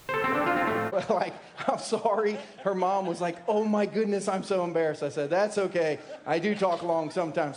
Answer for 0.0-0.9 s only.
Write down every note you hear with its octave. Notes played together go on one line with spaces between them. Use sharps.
C5
A4
C4
D4
F4
C4
A2 F3 A3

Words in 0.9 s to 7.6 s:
like, I'm sorry. Her mom was like, oh my goodness, I'm so embarrassed. I said, that's okay. I do talk long sometimes.